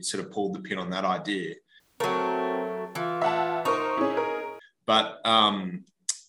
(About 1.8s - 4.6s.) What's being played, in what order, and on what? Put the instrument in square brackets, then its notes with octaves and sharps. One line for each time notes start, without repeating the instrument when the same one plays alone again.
[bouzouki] F#3 A3 [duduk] C4 [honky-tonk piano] A#4
[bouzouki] E3 [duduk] F4
[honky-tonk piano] E5 F#5 A5
[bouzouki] D#4 [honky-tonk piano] A#4 C5 C#6
[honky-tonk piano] C#4 E4 [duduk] G#4
[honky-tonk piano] A#4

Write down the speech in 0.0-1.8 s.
sort of pulled the pin on that idea.